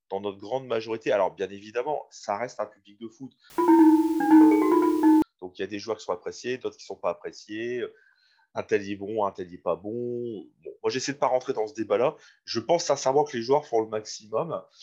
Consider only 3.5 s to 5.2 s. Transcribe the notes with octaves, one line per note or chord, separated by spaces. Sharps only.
F4
E4
D#4
D4
D#4
A4
G#4
F#4
F4
F4
D#4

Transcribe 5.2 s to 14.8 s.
Donc il y a des joueurs qui sont appréciés, d'autres qui ne sont pas appréciés. Un tel est bon, un tel n'est pas bon. Moi, j'essaie de ne pas rentrer dans ce débat-là. Je pense sincèrement que les joueurs font le maximum,